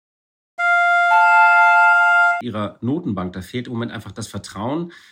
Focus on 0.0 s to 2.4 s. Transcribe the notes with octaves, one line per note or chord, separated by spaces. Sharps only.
F5
A5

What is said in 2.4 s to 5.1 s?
ihrer Notenbank. Da fehlt im Moment einfach das Vertrauen.